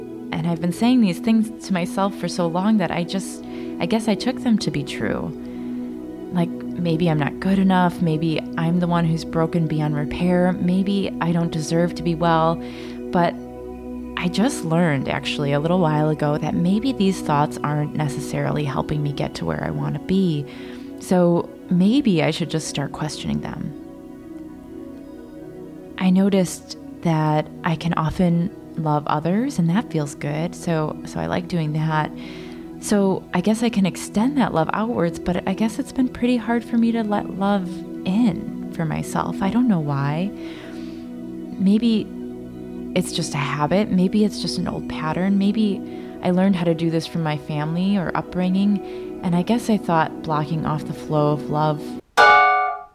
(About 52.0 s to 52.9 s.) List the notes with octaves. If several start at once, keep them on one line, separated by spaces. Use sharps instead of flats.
G#4 D5 F5 F#5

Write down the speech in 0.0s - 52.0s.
and I've been saying these things to myself for so long that I just, I guess I took them to be true. Like maybe I'm not good enough. Maybe I'm the one who's broken beyond repair. Maybe I don't deserve to be well. But I just learned actually a little while ago that maybe these thoughts aren't necessarily helping me get to where I want to be. So maybe I should just start questioning them. I noticed that I can often love others and that feels good. So so I like doing that. So I guess I can extend that love outwards, but I guess it's been pretty hard for me to let love in for myself. I don't know why. Maybe it's just a habit. Maybe it's just an old pattern. Maybe I learned how to do this from my family or upbringing. And I guess I thought blocking off the flow of love